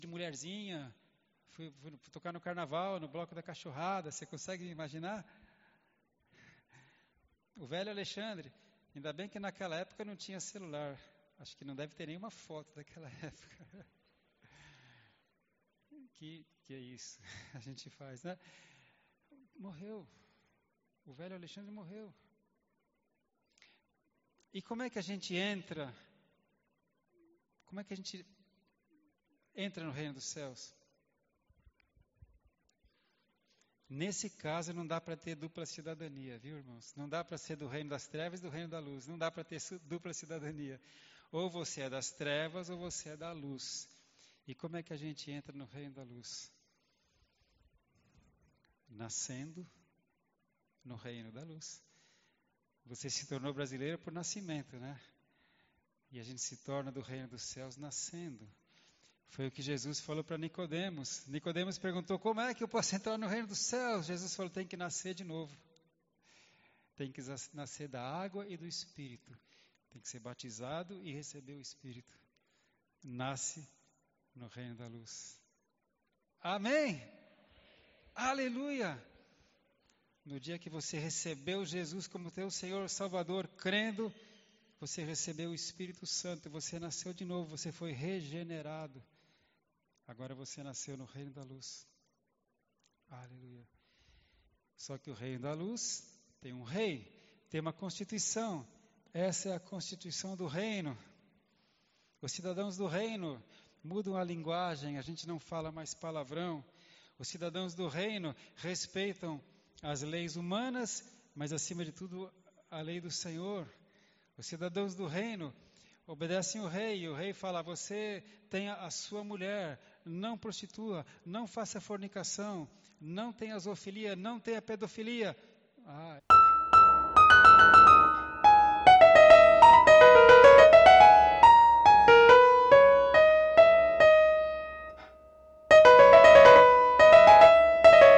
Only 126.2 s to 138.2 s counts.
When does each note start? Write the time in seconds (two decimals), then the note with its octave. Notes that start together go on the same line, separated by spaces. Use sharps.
126.30 E6
126.73 E6
127.16 D#6
127.30 F#6
127.45 E6
127.59 F#6
127.74 E6
127.87 D#6
128.44 G#5
128.87 F#5
129.01 E5
129.15 D#5
129.30 E5
129.62 A#5
129.73 B5
129.87 D#5
130.01 B4
130.15 A#4
130.29 B4
130.44 C#5
130.58 D#5
130.73 E5
130.86 F#5
131.00 G#5
131.43 A#5
131.86 G#5
132.08 A#4
132.29 B4
132.72 C#5
133.14 D#5
133.57 E5
134.00 D#5
135.71 D#5
135.85 B4
135.99 C#5
136.13 E5
136.24 D#5
136.35 C#5
136.45 B4
136.56 B4
136.99 D#5
137.12 E5
137.27 G#5
137.41 E5
137.84 E5
137.93 D#5
138.01 C#5